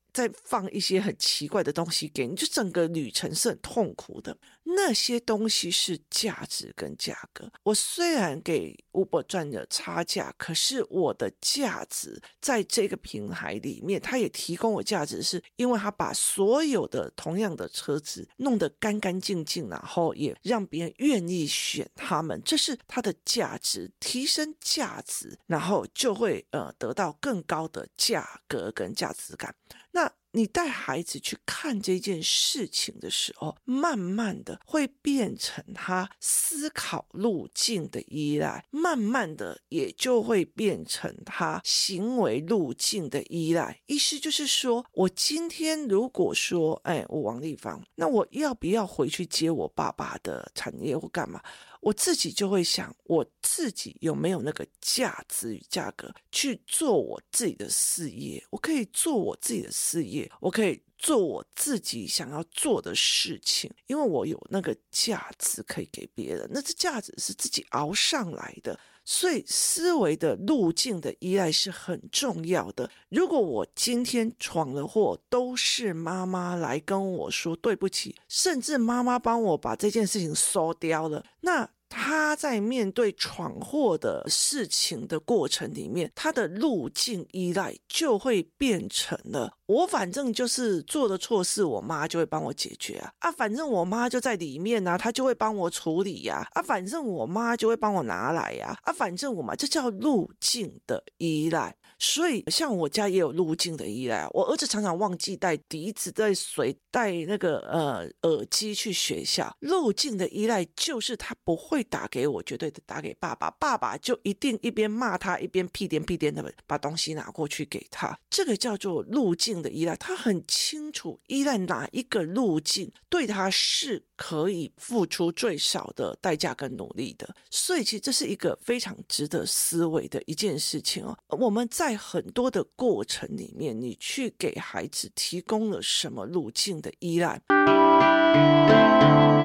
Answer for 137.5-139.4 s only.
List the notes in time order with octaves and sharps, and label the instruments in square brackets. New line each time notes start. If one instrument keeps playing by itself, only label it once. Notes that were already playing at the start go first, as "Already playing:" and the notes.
Already playing: [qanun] D4 G4
[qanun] G3 [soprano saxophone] E4
[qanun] D4 G4
D3
A3 C4 A4
D3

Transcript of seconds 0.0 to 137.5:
再放一些很奇怪的东西给你，就整个旅程是很痛苦的。那些东西是价值跟价格。我虽然给 Uber 赚的差价，可是我的价值在这个平台里面，它也提供我价值，是因为它把所有的同样的车子弄得干干净净，然后也让别人愿意选他们，这是它的价值，提升价值，然后就会呃得到更高的价格跟价值感。那你带孩子去看这件事情的时候，慢慢的会变成他思考路径的依赖，慢慢的也就会变成他行为路径的依赖。意思就是说，我今天如果说，哎，我王立芳，那我要不要回去接我爸爸的产业或干嘛？我自己就会想，我自己有没有那个价值与价格去做我自己的事业？我可以做我自己的事业，我可以做我自己想要做的事情，因为我有那个价值可以给别人。那这价值是自己熬上来的，所以思维的路径的依赖是很重要的。如果我今天闯了祸，都是妈妈来跟我说对不起，甚至妈妈帮我把这件事情收掉了，那。他在面对闯祸的事情的过程里面，他的路径依赖就会变成了。我反正就是做的错事，我妈就会帮我解决啊啊！反正我妈就在里面啊，她就会帮我处理呀啊！反正我妈就会帮我拿来呀啊！反正我妈这叫路径的依赖。所以像我家也有路径的依赖，我儿子常常忘记带笛子、带水、带那个呃耳机去学校。路径的依赖就是他不会会打给我，绝对的打给爸爸，爸爸就一定一边骂他一边屁颠屁颠的把东西拿过去给他。这个叫做路径的依赖，他很清楚依赖哪一个路径对他是可以付出最少的代价跟努力的，所以其实这是一个非常值得思维的一件事情哦。我们在很多的过程里面，你去给孩子提供了什么路径的依赖？